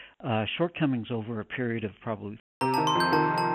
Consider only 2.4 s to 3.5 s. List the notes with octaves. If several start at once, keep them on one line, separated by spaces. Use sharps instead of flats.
C3 A#5
D#3 A5
C6
F2 G6
D#3 A5
A5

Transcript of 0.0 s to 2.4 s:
uh, shortcomings over a period of probably